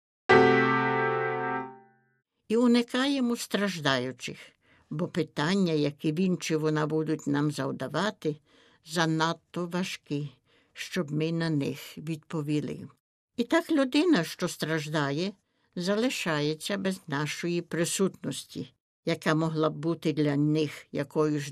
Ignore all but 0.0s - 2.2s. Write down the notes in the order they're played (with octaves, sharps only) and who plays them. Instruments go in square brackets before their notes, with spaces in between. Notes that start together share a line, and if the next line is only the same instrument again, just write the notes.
[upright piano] C3 A3 F#4 G4